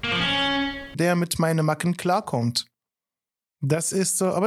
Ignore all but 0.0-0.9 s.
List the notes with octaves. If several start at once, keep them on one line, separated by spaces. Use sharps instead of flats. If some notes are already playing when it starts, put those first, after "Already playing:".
A#3
F3
C#4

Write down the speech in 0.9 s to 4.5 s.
der mit meinen Macken klarkommt. Das ist so, aber